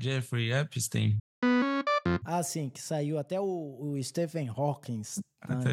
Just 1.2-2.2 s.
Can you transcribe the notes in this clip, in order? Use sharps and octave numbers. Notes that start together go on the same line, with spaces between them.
B3
C#4
D5
F2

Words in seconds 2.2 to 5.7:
Ah, sim, que saiu até o, o Stephen Hawking. Até